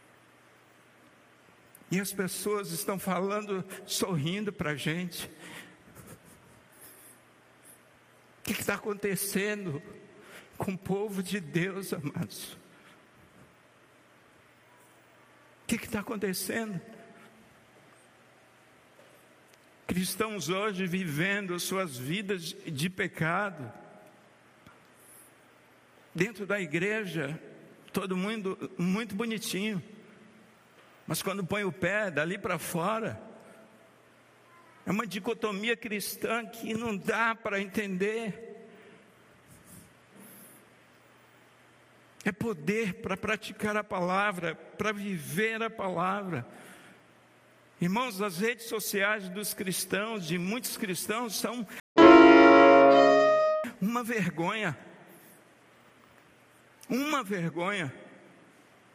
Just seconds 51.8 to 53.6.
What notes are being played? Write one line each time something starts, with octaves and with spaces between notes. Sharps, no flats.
C#3 C#4 E4 F4 A#4
D#5